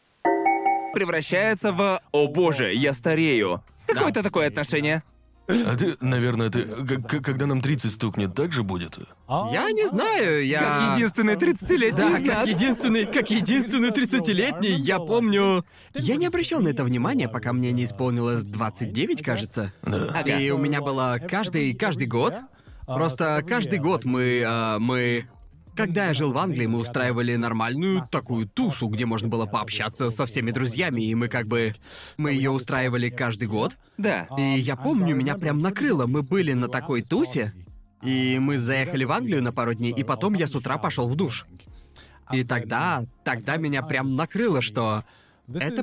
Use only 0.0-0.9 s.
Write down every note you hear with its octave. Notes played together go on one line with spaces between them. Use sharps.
E4 G4 C#5 F5
G5
G5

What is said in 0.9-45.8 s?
превращается в «О боже, я старею». Какое-то такое отношение. А ты, наверное, ты, когда нам 30 стукнет, так же будет? Я не знаю, я... Как единственный 30-летний Да, как единственный, как единственный 30-летний, я помню... Я не обращал на это внимания, пока мне не исполнилось 29, кажется. Да. И у меня было каждый, каждый год. Просто каждый год мы, а, мы... Когда я жил в Англии, мы устраивали нормальную такую тусу, где можно было пообщаться со всеми друзьями, и мы как бы... Мы ее устраивали каждый год. Да. И я помню, меня прям накрыло. Мы были на такой тусе, и мы заехали в Англию на пару дней, и потом я с утра пошел в душ. И тогда, тогда меня прям накрыло, что это